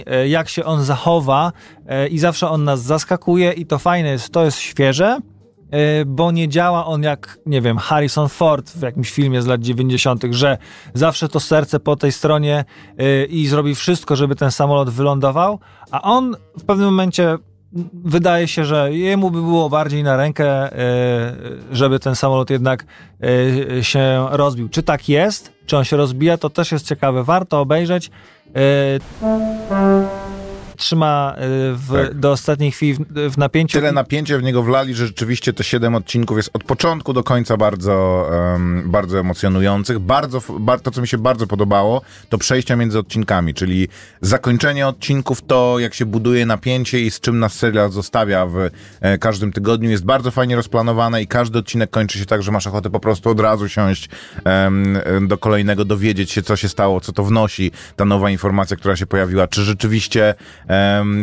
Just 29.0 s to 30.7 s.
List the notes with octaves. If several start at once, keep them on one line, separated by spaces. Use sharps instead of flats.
A3
G3